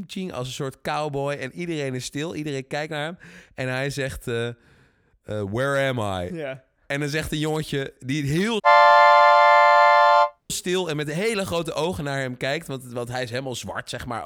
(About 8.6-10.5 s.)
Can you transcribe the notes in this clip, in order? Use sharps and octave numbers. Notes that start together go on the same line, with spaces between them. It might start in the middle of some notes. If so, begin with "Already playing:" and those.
D5 F5 A5 C6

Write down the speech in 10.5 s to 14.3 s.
stil en met hele grote ogen naar hem kijkt. Want, want hij is helemaal zwart, zeg maar,